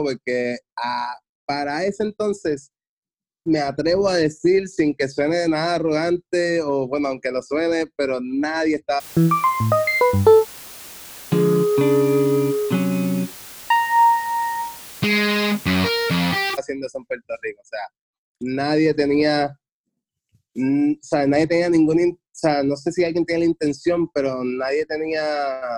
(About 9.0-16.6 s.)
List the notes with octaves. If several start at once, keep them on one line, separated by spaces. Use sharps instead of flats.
E3
D6
C6
A2
D#5
C7
B4
G2
A4
D3 F3 G#3 G#4
C#3 D4
C3 F#3 C#4
A#5
G#3
F#2
A#4
F2
G4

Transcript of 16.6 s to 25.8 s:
haciendo eso en Puerto Rico. O sea, nadie tenía, o sea, nadie tenía ninguna, no sé si alguien tenía la intención, pero nadie tenía,